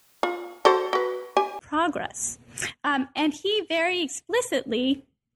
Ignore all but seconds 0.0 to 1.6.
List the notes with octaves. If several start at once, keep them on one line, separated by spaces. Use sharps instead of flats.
F4
F#4 A4 C5
F#4 B4
G4 G#5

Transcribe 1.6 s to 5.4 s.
progress. Um, and he very explicitly